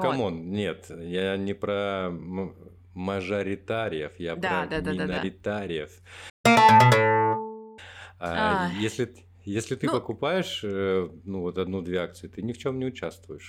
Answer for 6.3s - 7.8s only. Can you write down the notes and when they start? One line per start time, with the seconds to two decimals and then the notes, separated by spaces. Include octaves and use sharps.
6.45 A#3
6.57 A3
6.69 A2
6.80 B2
6.92 A2